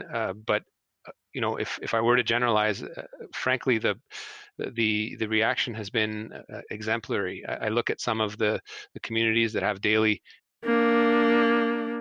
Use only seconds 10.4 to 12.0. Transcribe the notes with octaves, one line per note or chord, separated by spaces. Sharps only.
A#3 D4